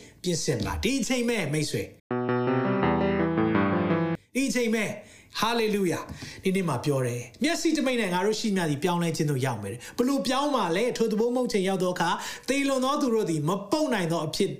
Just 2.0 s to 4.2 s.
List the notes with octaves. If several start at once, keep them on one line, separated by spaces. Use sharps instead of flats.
B2
B2
C3
G3
E2
G3
E3
A2
G2
F3
E3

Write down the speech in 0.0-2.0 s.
ပြင်ဆင်ပါဒီအချိန်မဲ့မိတ်ဆွေ